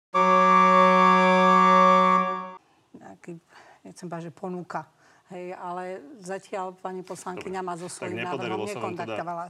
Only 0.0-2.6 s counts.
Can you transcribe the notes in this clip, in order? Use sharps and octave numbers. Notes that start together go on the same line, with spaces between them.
F#3 C#5 D6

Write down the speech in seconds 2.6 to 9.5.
nejaký, nechcem že ponúka Hej, ale zatiaľ pani poslankyňa ma so svojím návrhom nekontaktovala.